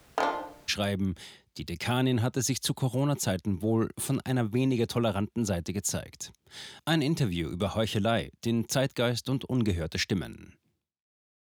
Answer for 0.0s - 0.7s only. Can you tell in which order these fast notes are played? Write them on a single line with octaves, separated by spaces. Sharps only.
D#3 F3 D4